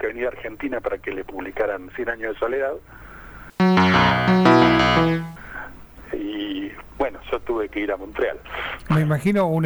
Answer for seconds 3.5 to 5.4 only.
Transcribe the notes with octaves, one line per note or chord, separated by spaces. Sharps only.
F#3
F#2
B1
B1
F#3
B2 E4
B1
B1
E3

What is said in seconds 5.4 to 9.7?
Y bueno, yo tuve que ir a Montreal. Me imagino un